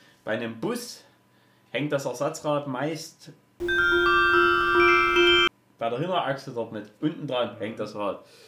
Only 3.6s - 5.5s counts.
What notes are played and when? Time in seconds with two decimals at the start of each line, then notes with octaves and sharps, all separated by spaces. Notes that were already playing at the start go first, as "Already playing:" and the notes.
Already playing: F4
3.68 G6
3.78 F6
3.92 F4
4.06 D6
4.33 F4 E6
4.61 F6
4.75 F4
4.80 D7
4.88 C7 E7
5.16 F4 E7 G7
5.27 G7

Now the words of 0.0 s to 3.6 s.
Bei einem Bus hängt das Ersatzrad meist